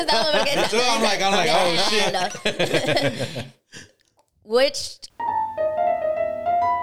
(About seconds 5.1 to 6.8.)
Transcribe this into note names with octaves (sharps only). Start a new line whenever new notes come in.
A#5
A5
D#5
F5
E5
D#5
E5
F5
B5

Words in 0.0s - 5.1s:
estaba porque I'm like, I'm like, oh shit. Which